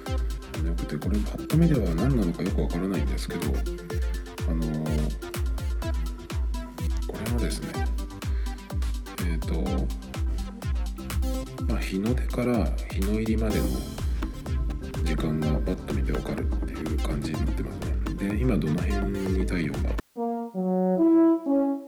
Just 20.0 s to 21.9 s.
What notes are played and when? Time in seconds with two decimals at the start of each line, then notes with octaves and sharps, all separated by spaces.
20.17 A#3
20.54 F#3
20.97 E4
21.46 C#4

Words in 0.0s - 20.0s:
なくてこれパッと見では何なのかよくわからないんですけどあの日の出から日の入りまでの時間がパッと見てわかるっていう感じになってますねで今どの辺に太陽が